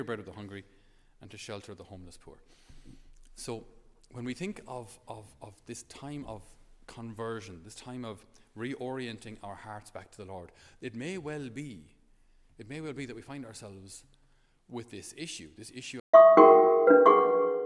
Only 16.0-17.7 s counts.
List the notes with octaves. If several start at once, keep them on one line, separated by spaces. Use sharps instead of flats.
E5 C#6 D#6
F#4 G#4 A#4 F#5 G5 C#6
D4 B4
G#4 F#5 C#6 D6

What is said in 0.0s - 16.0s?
bread with the hungry and to shelter the homeless poor. So when we think of, of, of this time of conversion, this time of reorienting our hearts back to the Lord, it may well be, it may well be that we find ourselves with this issue, this issue